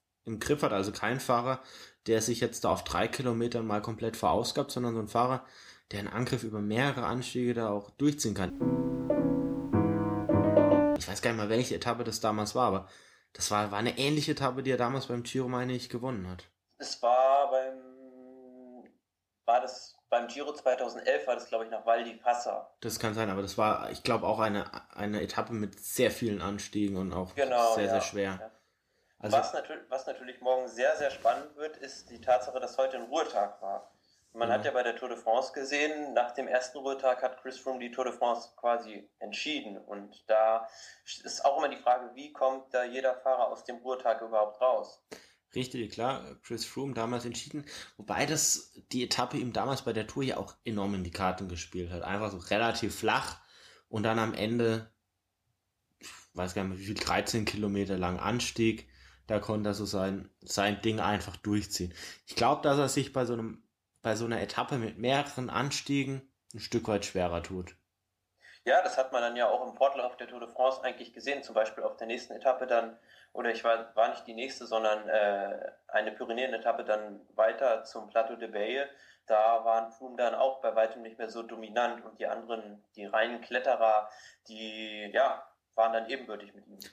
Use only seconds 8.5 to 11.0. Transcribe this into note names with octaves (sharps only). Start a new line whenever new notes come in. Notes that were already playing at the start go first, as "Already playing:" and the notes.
Already playing: C#4
E2 C3 E3
D4
E2 C3 E3 C#4
G#2 E3
G#2 E3 D4
D#4
D4
D4